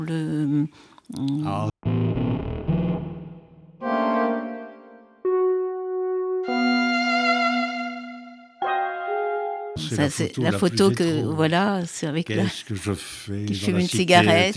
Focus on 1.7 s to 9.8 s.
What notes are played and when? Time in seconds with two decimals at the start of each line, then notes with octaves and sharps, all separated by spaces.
1.86 A2 E3 B3
2.15 A1 B2 C#4
2.38 D#1
2.67 D#1 D#2 D#3 F3
3.83 A3 A#3 C#4 D4 G4 C5
5.25 F#4
6.48 B3 F5
8.62 F#4 C5 D#5 F5 G5
9.09 G#4